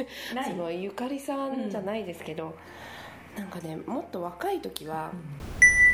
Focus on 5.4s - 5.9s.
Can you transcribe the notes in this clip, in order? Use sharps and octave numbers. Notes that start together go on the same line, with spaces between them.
B6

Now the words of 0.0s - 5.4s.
そのゆかりさんじゃないですけど、うん。なんかねもっと若い時は